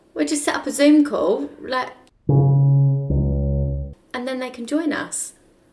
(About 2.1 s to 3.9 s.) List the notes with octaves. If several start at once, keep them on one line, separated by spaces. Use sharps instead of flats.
C#3
C#2